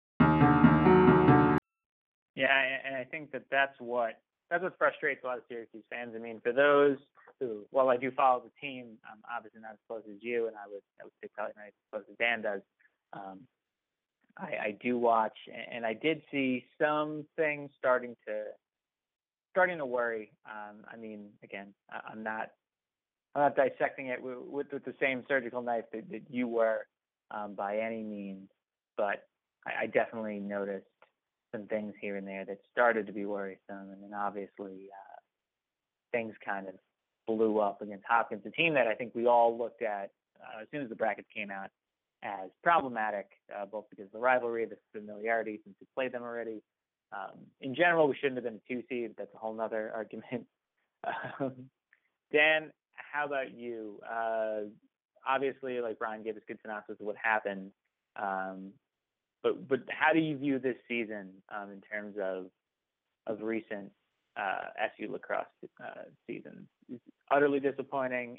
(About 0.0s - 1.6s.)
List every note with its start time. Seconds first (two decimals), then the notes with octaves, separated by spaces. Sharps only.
0.20 D#2
0.41 D3
0.64 D#2
0.85 F#3
1.07 D#2
1.28 D3